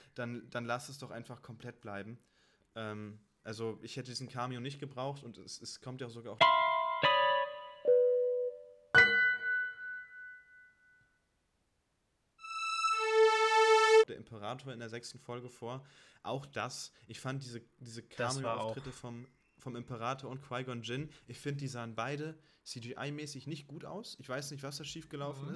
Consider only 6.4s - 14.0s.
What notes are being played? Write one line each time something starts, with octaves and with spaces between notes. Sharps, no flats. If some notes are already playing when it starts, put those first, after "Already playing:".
E5 F5 B5 C6
C#5 D5 B5 D#6
B4 D5
F#6 B6
E6
A4
A4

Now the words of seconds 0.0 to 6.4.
dann, dann lass es doch einfach komplett bleiben. Ähm, also ich hätte diesen Cameo nicht gebraucht und es, es, kommt ja sogar auch